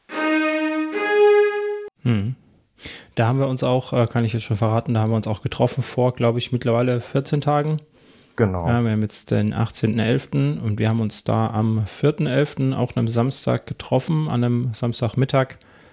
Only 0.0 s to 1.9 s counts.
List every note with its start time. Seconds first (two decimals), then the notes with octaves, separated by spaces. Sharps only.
0.14 D#4
0.92 G#4